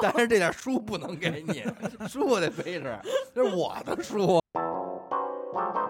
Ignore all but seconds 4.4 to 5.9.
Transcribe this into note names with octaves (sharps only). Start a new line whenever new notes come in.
E2 E4 A5
F#2 F3
C#4 D#4 F#4 G4 B4 C5
F3 F#3 G#3 G4 A4
F#3 A3 B3 D#4 C5